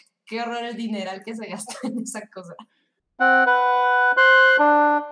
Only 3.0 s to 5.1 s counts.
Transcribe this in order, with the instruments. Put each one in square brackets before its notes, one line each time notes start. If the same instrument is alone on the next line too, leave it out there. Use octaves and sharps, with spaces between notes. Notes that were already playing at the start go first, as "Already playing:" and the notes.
[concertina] C4 F#5
B4 F#5
C5 C6 F#6
D4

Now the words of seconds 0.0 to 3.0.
qué horror el dineral que se gastó en esa cosa.